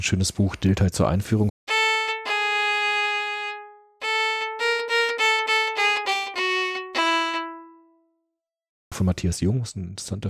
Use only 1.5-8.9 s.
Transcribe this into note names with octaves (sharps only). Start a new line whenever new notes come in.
A4
G#4
A4
A#4
A#4
A4
A4
G#4
G4
F#4
E4